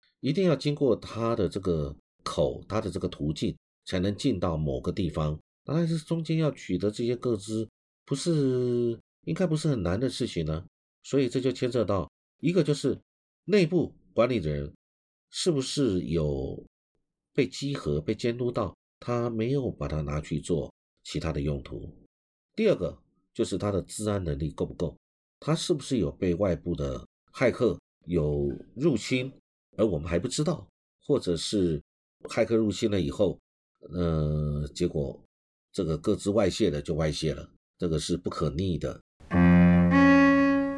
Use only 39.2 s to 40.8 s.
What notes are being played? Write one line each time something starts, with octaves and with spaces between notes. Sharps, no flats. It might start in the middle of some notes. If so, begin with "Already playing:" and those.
F2
C#4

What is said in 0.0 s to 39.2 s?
一定要经过他的这个口，它的这个途径，才能进到某个地方。但是中间要取得这些个资，不是应该不是很难的事情呢。所以这就牵涉到一个，就是内部管理人是不是有被稽核、被监督到，他没有把它拿去做其他的用途。第二个。就是他的治安能力够不够，他是不是有被外部的骇客有入侵，而我们还不知道，或者是骇客入侵了以后，呃，结果这个各自外泄的就外泄了，这个是不可逆的，